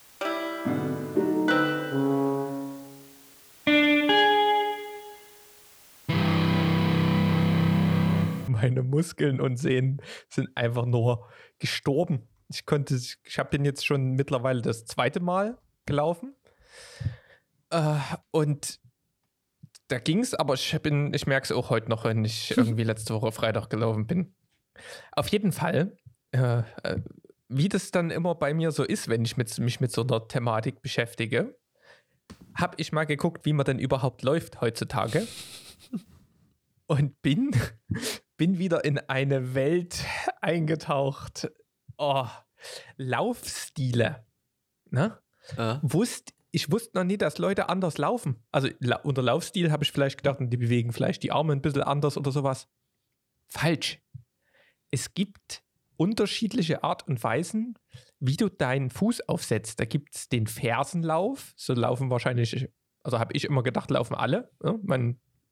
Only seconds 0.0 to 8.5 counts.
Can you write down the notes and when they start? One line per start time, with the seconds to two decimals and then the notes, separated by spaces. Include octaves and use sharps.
0.21 G3 E4
0.65 G#2 B2 D3
1.15 F#3 A3 D4 D#4
1.48 D3 C4 B4
1.92 C#3
3.67 D4
4.09 G#4
6.09 G2 E3